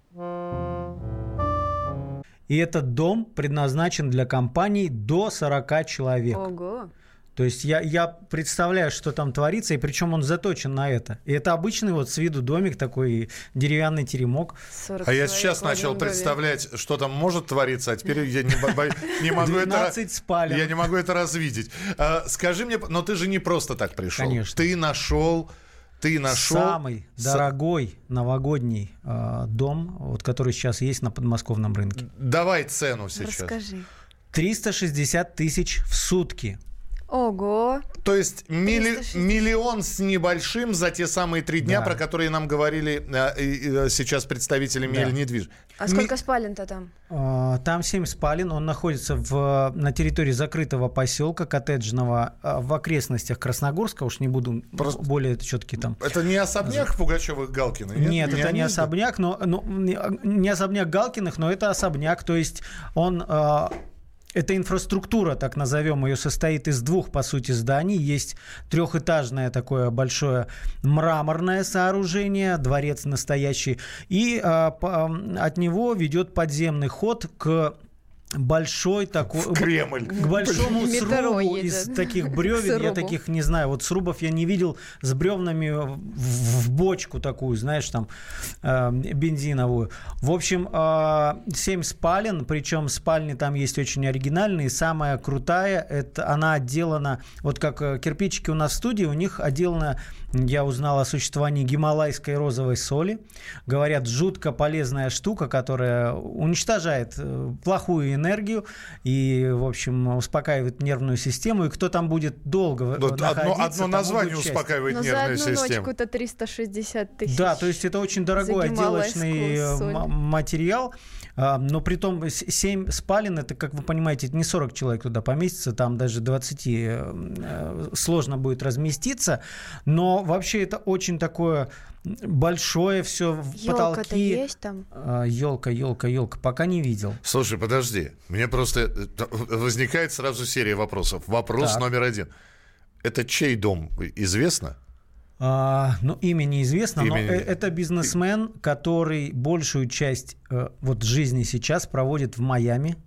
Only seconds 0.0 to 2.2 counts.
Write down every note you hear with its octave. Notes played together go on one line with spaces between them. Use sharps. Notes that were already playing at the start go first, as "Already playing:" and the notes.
F3
E2 C3
B1 A2
F2 D4 D5
F1 C#3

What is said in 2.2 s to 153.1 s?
и этот дом предназначен для компаний до 40 человек. Ого! То есть я, я представляю, что там творится, и причем он заточен на это. И это обычный вот с виду домик, такой деревянный теремок. А я сейчас начал представлять, что там может твориться, а теперь я не, не могу это... спален. Я не могу это развидеть. А, скажи мне, но ты же не просто так пришел. Конечно. Ты нашел ты нашел... Самый дорогой новогодний э, дом, вот, который сейчас есть на подмосковном рынке. Давай цену сейчас. Расскажи. 360 тысяч в сутки. Ого. То есть милли, миллион с небольшим за те самые три дня, да. про которые нам говорили э, э, сейчас представители да. недвижимости. А сколько Ми... спален-то там? А, там 7 спален. Он находится в, на территории закрытого поселка коттеджного а, в окрестностях Красногорска. Уж не буду Просто... более четкий там. Это не особняк Пугачевых Галкина? Нет, нет не это не особняк, но, но не особняк Галкиных, но это особняк. То есть он а, эта инфраструктура, так назовем ее, состоит из двух, по сути, зданий. Есть трехэтажное такое большое мраморное сооружение, дворец настоящий, и а, по, от него ведет подземный ход к большой такой... В Кремль. К большому срубу из таких бревен. Я таких не знаю. Вот срубов я не видел с бревнами в, в бочку такую, знаешь, там, э, бензиновую. В общем, э, 7 спален, причем спальни там есть очень оригинальные. Самая крутая, это она отделана, вот как э, кирпичики у нас в студии, у них отделана, я узнал о существовании гималайской розовой соли. Говорят, жутко полезная штука, которая уничтожает э, плохую энергию и, в общем, успокаивает нервную систему. И кто там будет долго вот находиться, Одно, одно название успокаивает Но нервную систему. за одну ночку-то 360 тысяч. Да, то есть это очень дорогой отделочный э, материал. А, но при том 7 спален, это, как вы понимаете, не 40 человек туда поместится, там даже 20 э, э, сложно будет разместиться. Но вообще это очень такое большое все, потолки. есть там? Елка, елка, елка. Пока не видел. Слушай, подожди. Мне просто э, возникает сразу серия вопросов. Вопрос так. номер один. Это чей дом? Известно? А, ну, имя неизвестно, имя... но э, это бизнесмен, который большую часть э, вот жизни сейчас проводит в Майами.